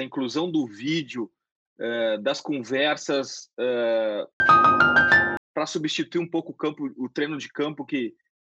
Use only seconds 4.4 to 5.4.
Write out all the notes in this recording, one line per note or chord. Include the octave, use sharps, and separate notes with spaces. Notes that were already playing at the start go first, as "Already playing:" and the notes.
Already playing: G6
D#6
D#6
F6
G6
A6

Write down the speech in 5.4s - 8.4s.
para substituir um pouco o campo, o treino de campo que